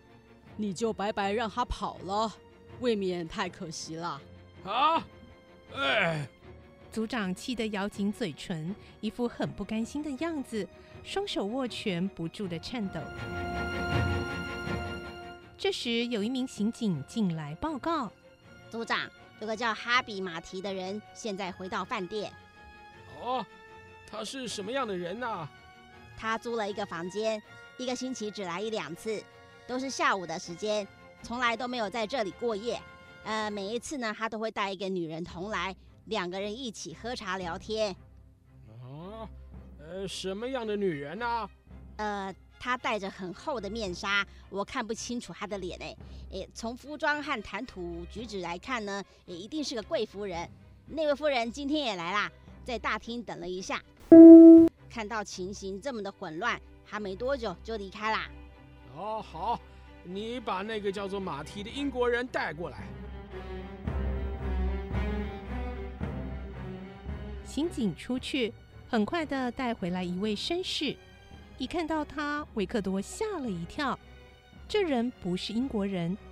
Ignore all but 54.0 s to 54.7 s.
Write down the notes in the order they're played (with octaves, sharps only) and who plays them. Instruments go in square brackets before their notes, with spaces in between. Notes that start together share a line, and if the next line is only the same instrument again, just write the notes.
[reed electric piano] E4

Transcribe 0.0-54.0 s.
你就白白让他跑了，未免太可惜了。啊！哎，组长气得咬紧嘴唇，一副很不甘心的样子，双手握拳，不住的颤抖。这时，有一名刑警进来报告：“组长，有个叫哈比马提的人现在回到饭店。”“哦，他是什么样的人呢？”“他租了一个房间，一个星期只来一两次，都是下午的时间，从来都没有在这里过夜。呃，每一次呢，他都会带一个女人同来，两个人一起喝茶聊天。”“哦，呃，什么样的女人呢？”“呃。”他戴着很厚的面纱，我看不清楚他的脸诶。诶，从服装和谈吐举止来看呢，也一定是个贵夫人。那位夫人今天也来啦，在大厅等了一下，